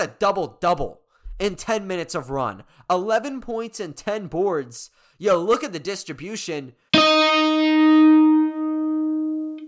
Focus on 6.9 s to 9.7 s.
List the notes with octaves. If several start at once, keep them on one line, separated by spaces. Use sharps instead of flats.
D#4 D#5